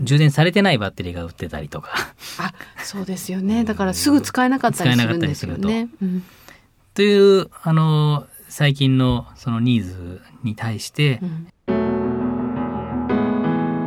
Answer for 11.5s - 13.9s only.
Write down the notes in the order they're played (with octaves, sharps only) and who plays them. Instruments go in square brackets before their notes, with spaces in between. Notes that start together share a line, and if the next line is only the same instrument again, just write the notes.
[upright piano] E1 F#3 A3
B2
B2
E2
E1
E2
E1
E2
A2 G#3 B3
A2
E3